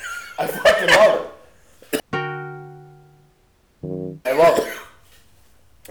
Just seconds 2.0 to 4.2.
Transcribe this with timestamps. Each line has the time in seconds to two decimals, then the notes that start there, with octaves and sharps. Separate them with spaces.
2.13 D3 F#4 A#4 G5
3.83 F#2 D#3